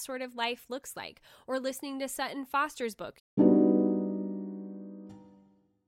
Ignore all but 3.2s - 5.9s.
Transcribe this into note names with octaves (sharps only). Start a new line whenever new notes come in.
G3 B3 D4 D#4 F#4 B4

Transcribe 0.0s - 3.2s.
sort of life looks like. Or listening to Sutton Foster's book,